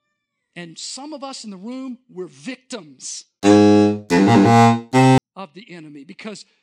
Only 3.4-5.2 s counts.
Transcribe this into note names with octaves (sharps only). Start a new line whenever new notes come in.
G#2
F2
G2
A#2
G2
A#2
C3